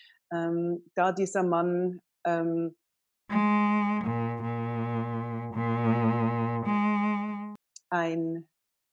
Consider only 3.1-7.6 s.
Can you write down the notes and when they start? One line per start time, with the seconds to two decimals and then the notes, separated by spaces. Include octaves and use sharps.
3.30 G#3
4.04 A#2
4.42 A#2
5.54 A#2
6.66 G#3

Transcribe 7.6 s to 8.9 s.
ein,